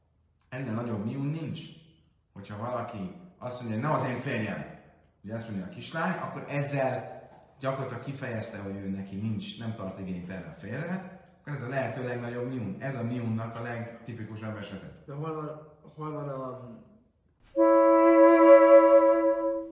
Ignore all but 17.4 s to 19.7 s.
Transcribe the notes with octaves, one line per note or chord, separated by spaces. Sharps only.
E4 C#5